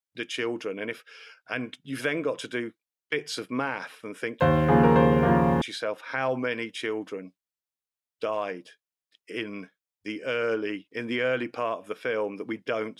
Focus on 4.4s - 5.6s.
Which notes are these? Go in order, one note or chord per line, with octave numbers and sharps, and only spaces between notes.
D#2 C5
C#3 F3 A#3 G#4
A#4
D#2 C5
C#3 F3 A#3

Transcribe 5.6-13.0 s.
to yourself how many children died in the early in the early part of the film that we don't